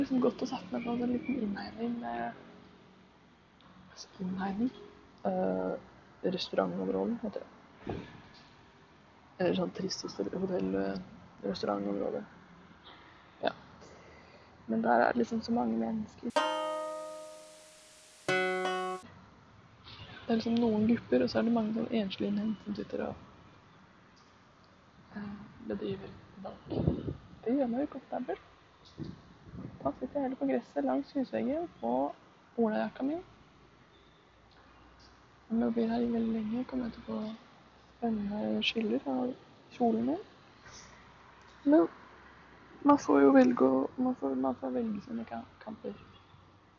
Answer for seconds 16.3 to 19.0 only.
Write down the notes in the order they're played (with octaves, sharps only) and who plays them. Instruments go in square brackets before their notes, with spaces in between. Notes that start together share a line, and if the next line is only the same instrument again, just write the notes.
[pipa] F3 D#4
[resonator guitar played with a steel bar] F#3
[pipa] F#4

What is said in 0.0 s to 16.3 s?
liksom gått og satt meg på en liten innhegning med altså, Innhegning? Uh, restaurantområdet, heter det. Eller sånn trist hotell-restaurantområde. Ja. Men der er det liksom så mange mennesker.